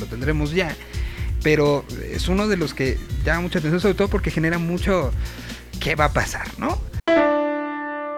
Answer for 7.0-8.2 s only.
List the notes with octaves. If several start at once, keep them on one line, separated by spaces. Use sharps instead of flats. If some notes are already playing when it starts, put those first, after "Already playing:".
E4
D4